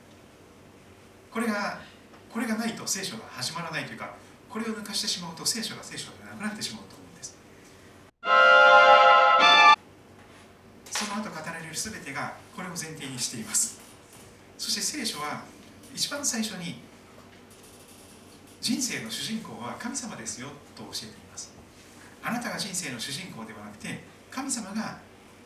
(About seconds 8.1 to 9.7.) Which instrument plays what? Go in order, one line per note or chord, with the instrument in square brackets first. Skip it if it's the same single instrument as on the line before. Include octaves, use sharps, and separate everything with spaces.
[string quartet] C5 D5 G#5 [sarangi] E5 [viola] F5
[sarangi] E5
[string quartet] F5 G#5 [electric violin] A5 D6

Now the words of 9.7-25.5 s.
その後語られる全てがこれを前提にしています。そして聖書は一番最初に人生の主人公は神様ですよと教えています。あなたが人生の主人公ではなくて神様が